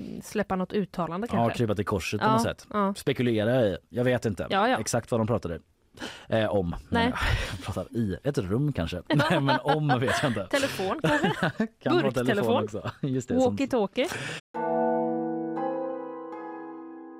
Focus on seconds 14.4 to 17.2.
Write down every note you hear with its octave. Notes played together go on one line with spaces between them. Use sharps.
E3 A#3 F#5 A5
C4 G#4 B5
G#4